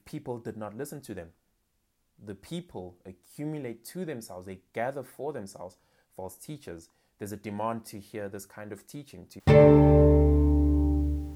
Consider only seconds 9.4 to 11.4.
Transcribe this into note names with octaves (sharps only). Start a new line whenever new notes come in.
D2 C3 D4 A4